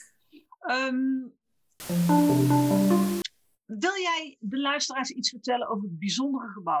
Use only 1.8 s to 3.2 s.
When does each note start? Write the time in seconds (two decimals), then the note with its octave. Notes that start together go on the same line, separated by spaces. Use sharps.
1.89 F3
2.09 D4
2.29 C3
2.50 D4
2.71 G3
2.90 F4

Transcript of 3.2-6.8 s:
wil jij de luisteraars iets vertellen over het bijzondere gebouw?